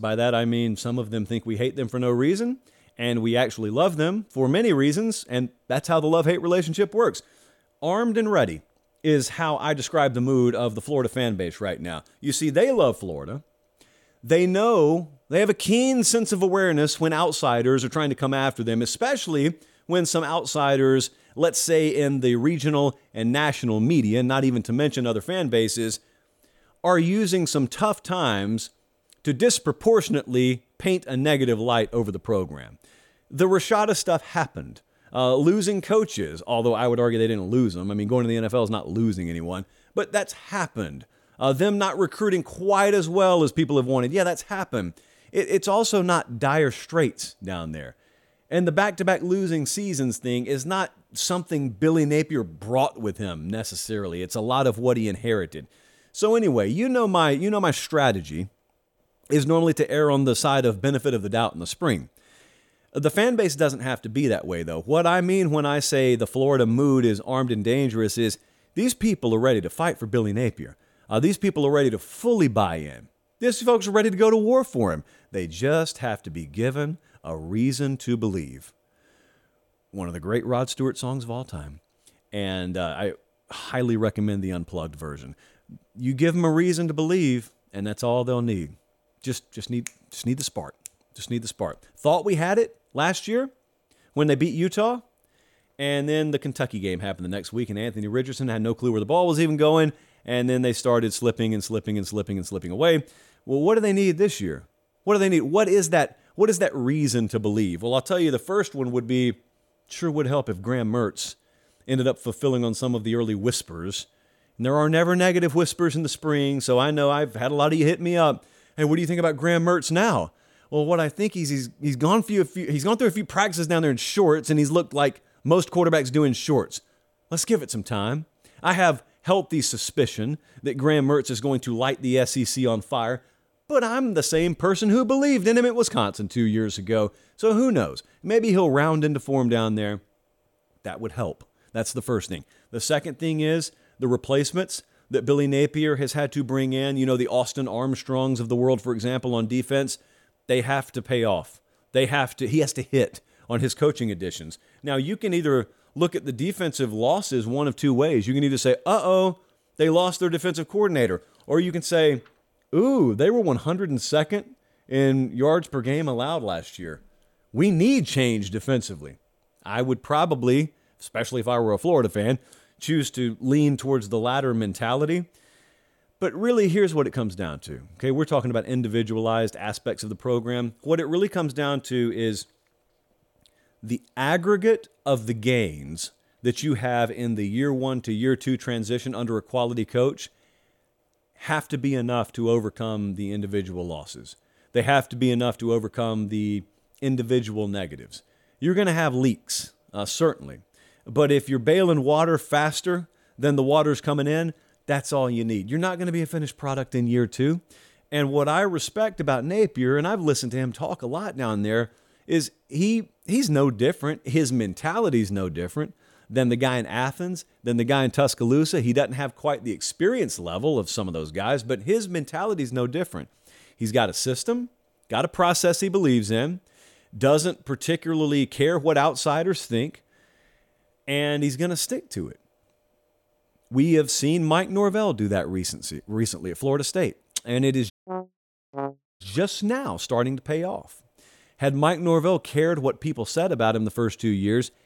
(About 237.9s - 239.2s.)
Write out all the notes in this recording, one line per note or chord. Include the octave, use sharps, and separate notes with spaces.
F#3
C#3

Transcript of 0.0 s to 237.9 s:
By that I mean some of them think we hate them for no reason, and we actually love them for many reasons, and that's how the love hate relationship works. Armed and ready is how I describe the mood of the Florida fan base right now. You see, they love Florida. They know, they have a keen sense of awareness when outsiders are trying to come after them, especially when some outsiders, let's say in the regional and national media, not even to mention other fan bases, are using some tough times to disproportionately paint a negative light over the program. The Rashada stuff happened. Uh, losing coaches, although I would argue they didn't lose them. I mean, going to the NFL is not losing anyone, but that's happened. Uh, them not recruiting quite as well as people have wanted. Yeah, that's happened. It, it's also not dire straits down there. And the back to back losing seasons thing is not something Billy Napier brought with him necessarily. It's a lot of what he inherited. So anyway, you know my you know my strategy is normally to err on the side of benefit of the doubt in the spring. The fan base doesn't have to be that way though. What I mean when I say the Florida mood is armed and dangerous is these people are ready to fight for Billy Napier. Uh, these people are ready to fully buy in. These folks are ready to go to war for him. They just have to be given a reason to believe. One of the great Rod Stewart songs of all time. And uh, I highly recommend the unplugged version you give them a reason to believe, and that's all they'll need. Just just need just need the spark. Just need the spark. Thought we had it last year when they beat Utah, and then the Kentucky game happened the next week, and Anthony Richardson had no clue where the ball was even going, and then they started slipping and slipping and slipping and slipping away. Well, what do they need this year? What do they need? What is that? What is that reason to believe? Well, I'll tell you. The first one would be sure would help if Graham Mertz ended up fulfilling on some of the early whispers and there are never negative whispers in the spring, so I know I've had a lot of you hit me up. Hey, what do you think about Graham Mertz now? Well, what I think is he's he's gone through a few he's gone through a few practices down there in shorts, and he's looked like most quarterbacks do in shorts. Let's give it some time. I have healthy suspicion that Graham Mertz is going to light the SEC on fire, but I'm the same person who believed in him at Wisconsin two years ago. So who knows? Maybe he'll round into form down there. That would help. That's the first thing. The second thing is the replacements that Billy Napier has had to bring in, you know, the Austin Armstrongs of the world, for example, on defense, they have to pay off. They have to, he has to hit on his coaching additions. Now, you can either look at the defensive losses one of two ways. You can either say, uh oh, they lost their defensive coordinator, or you can say, ooh, they were 102nd in yards per game allowed last year. We need change defensively. I would probably, especially if I were a Florida fan, choose to lean towards the latter mentality. But really, here's what it comes down to. Okay, we're talking about individualized aspects of the program. What it really comes down to is the aggregate of the gains that you have in the year one to year two transition under a quality coach have to be enough to overcome the individual losses. They have to be enough to overcome the individual negatives. You're going to have leaks, uh, certainly. But if you're bailing water faster than the water's coming in, that's all you need. You're not going to be a finished product in year two. And what I respect about Napier, and I've listened to him talk a lot down there, is he he's no different. His mentality's no different than the guy in Athens, than the guy in Tuscaloosa. He doesn't have quite the experience level of some of those guys, but his mentality is no different. He's got a system, got a process he believes in, doesn't particularly care what outsiders think, and he's going to stick to it. We have seen Mike Norvell do that recently, recently at Florida State, and it is